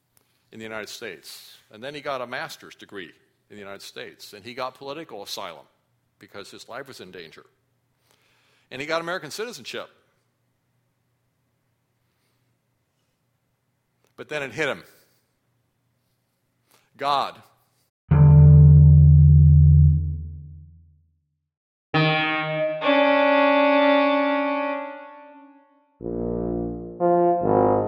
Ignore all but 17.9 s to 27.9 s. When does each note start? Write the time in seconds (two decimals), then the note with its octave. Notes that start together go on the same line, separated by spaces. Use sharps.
18.11 E2 D3 D#3 G3
21.94 D#3
22.81 C#4 D4
26.01 A#1
27.00 F3
27.43 G#1